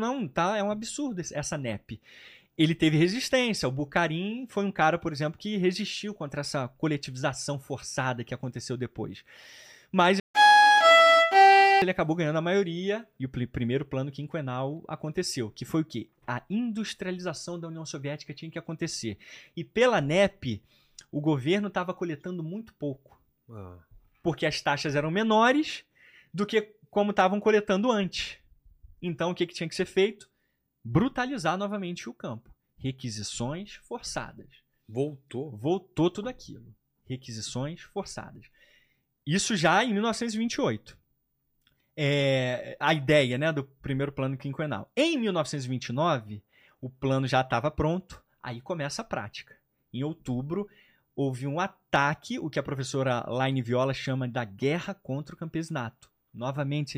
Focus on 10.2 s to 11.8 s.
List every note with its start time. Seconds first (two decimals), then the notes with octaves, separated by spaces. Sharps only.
10.37 G#5
10.83 E5
11.33 G4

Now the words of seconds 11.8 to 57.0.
ele acabou ganhando a maioria e o primeiro plano quinquenal aconteceu, que foi o quê? A industrialização da União Soviética tinha que acontecer. E pela NEP, o governo estava coletando muito pouco, Ah. porque as taxas eram menores do que como estavam coletando antes. Então o que, que tinha que ser feito? Brutalizar novamente o campo. Requisições forçadas. Voltou. Voltou tudo aquilo. Requisições forçadas. Isso já em 1928. É, a ideia né, do primeiro plano quinquenal. Em 1929, o plano já estava pronto, aí começa a prática. Em outubro, houve um ataque, o que a professora Laine Viola chama da guerra contra o campesinato. Novamente